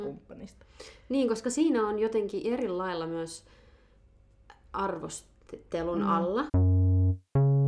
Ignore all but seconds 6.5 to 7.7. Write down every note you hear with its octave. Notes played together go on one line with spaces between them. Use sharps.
F#2
C#3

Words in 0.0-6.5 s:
kumppanista. Niin, koska siinä on jotenkin eri lailla myös arvostelun mm. alla.